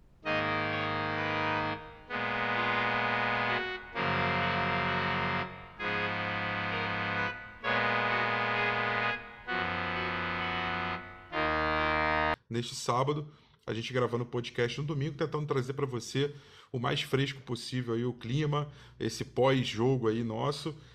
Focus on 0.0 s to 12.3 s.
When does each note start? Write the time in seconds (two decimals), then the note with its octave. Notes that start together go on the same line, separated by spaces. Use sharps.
0.25 G#2 D#3 A#3 D#5
0.71 C#5
1.17 B4
2.09 A#2 G#3 B3
2.55 F4
3.47 F#4
3.94 F#2 C#3 F3 A#3
4.40 F#4
4.86 F#4
5.78 G#2 F3 B3 G#4
6.71 A#4
7.17 B4
7.63 A#2 G#3 B3 C#5
8.09 F#4
8.55 G#4
9.01 G#4
9.47 F#2 F3 B3 F#4
9.94 F#4
10.39 F#4
11.31 D#2 D#3 A#3 F4
11.78 F4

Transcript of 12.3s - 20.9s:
neste sábado, a gente gravando o podcast no domingo, tentando trazer para você o mais fresco possível aí o clima, esse pós-jogo aí nosso.